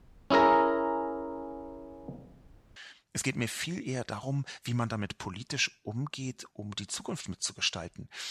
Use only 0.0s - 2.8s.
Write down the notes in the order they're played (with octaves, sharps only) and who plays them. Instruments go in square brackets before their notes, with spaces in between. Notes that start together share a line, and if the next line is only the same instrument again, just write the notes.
[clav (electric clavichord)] C#4 E4 G#4 A#4 A#5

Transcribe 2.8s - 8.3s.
Es geht mir viel eher darum, wie man damit politisch umgeht, um die Zukunft mitzugestalten.